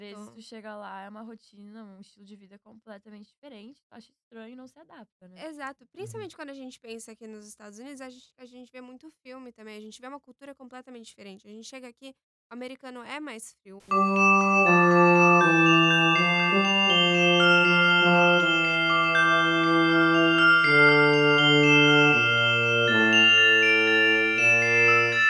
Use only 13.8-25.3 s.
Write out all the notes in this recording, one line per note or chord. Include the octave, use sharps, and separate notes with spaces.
G3 D6
E7
D6
F3 A6
D6
E7
E3 G6
F7
G6
F3 C7
G6
G3
F7
F3 G7
E7
F6
F3 C7
G7
F3
E7
E3 G7
C7
D6
G6
G7
C7
F6
F7
F6
D3 C7
F6
F7
D3 G7
E7
F6
A#2 C7
G7
E7
A2 A6
F7
A2
A6
D7
A6
F7
A#2 E7
C7
E6
A6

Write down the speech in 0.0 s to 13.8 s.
vezes tu chega lá, é uma rotina, um estilo de vida completamente diferente, tu acha estranho e não se adapta, né? Exato. Uhum. Principalmente quando a gente pensa aqui nos Estados Unidos, a gente, a gente vê muito filme também. A gente vê uma cultura completamente diferente. A gente chega aqui, o americano é mais frio.